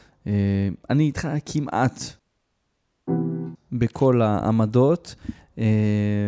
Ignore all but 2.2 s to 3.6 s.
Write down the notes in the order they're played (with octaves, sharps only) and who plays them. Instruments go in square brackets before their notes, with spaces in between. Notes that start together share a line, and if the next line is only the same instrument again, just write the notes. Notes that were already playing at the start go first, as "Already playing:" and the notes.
[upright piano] C3 E3 B3 E4